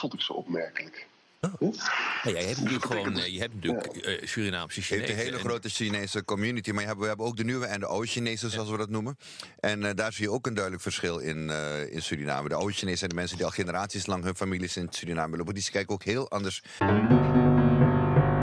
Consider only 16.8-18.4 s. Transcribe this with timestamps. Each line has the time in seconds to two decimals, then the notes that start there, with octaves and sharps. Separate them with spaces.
16.81 G2
16.88 G#2
16.96 A2
17.04 A#2
17.10 G1 B2
17.34 B2
17.45 G1
17.57 A#2
17.81 G1
18.16 G1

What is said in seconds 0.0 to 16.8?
vond ik zo opmerkelijk. Ja, jij hebt natuurlijk gewoon, eh, je hebt natuurlijk eh, Surinaamse Je Chinezen. hebt een hele grote Chinese community, maar je hebt- we hebben ook de nieuwe en de oude Chinezen, zoals we dat noemen. En eh, daar zie je ook een duidelijk verschil in, eh, in Suriname. De oude Chinezen zijn de mensen die al generaties lang hun families in Suriname lopen. Die kijken ook heel anders